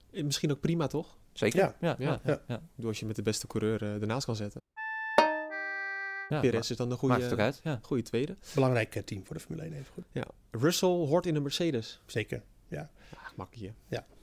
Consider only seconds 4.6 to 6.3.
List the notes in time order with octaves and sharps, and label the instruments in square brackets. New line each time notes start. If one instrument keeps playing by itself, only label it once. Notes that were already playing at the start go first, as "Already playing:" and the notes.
[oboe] A5
[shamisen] D#4
[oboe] G4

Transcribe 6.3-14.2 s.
Ja, Perez is dan een Maakt het ook goede, uit, ja. goede tweede. Belangrijk team voor de Formule 1 even goed. Ja. Russell hoort in een Mercedes. Zeker, ja. Ja, makkelijk. Ja.